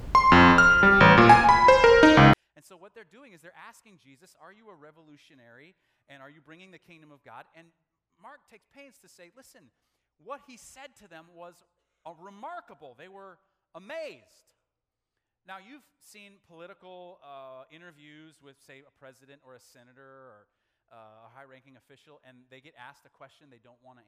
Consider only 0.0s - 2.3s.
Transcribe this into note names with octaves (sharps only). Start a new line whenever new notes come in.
C6
F2
F6
G3
A1
A#2
G#5
B5
C5
A#4
D#4
C#2